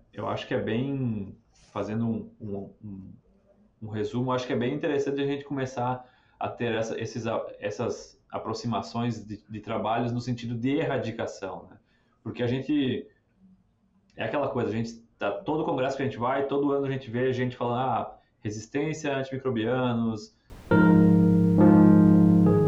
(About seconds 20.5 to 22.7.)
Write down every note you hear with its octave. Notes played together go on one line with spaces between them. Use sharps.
G#2 F3 A#4
G#2 F3
D#3 G#4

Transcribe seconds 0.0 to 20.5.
eu acho que é bem fazendo um, um, um, um resumo, acho que é bem interessante a gente começar a ter essa, esses, essas aproximações de, de, trabalhos no sentido de erradicação, né? Porque a gente é aquela coisa, a gente tá, todo congresso que a gente vai, todo ano a gente vê gente falando ah, resistência a antimicrobianos,